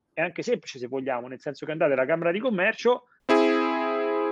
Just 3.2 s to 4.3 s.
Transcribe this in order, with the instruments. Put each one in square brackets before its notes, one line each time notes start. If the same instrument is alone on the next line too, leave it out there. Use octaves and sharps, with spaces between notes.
[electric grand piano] C4 E4 G#4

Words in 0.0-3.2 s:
è anche semplice se vogliamo, nel senso che andate alla Camera di Commercio